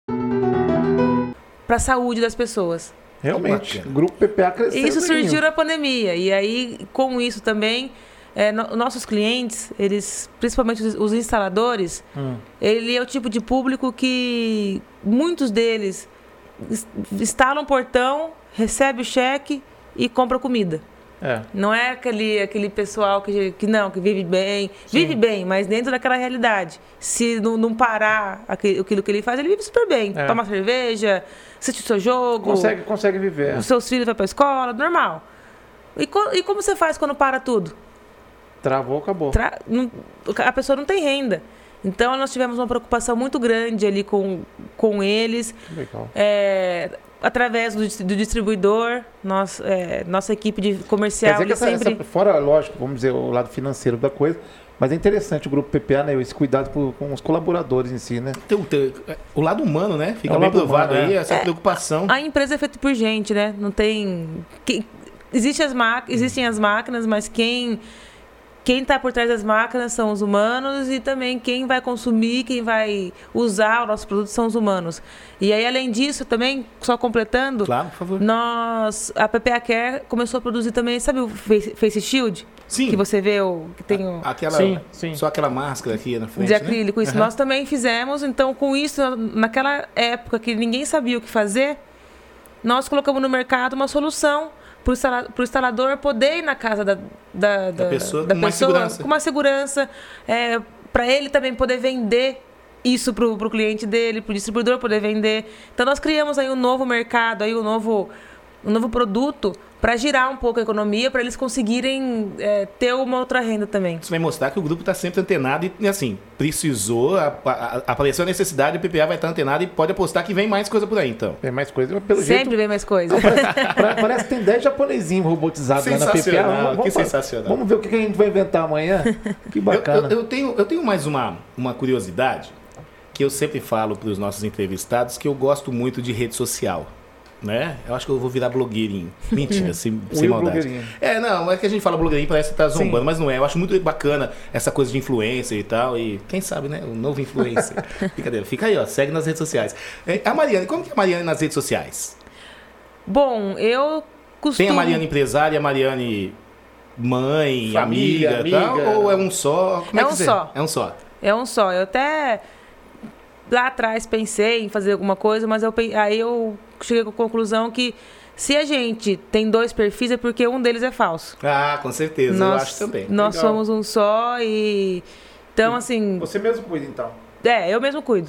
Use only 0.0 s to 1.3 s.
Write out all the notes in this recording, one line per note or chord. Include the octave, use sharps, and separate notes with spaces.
B2 A4
A4
B2 G4
F#4
E2 F#4
E4
E2
G4
B2 B4